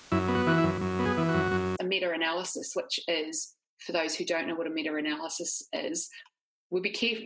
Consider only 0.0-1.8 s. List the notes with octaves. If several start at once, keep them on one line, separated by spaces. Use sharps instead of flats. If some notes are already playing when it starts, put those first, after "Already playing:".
F#2 E4
B3
F#4
E3 F#4
E4
F#2
F#2
B3
G#4
E3
F#4
F#2
F#2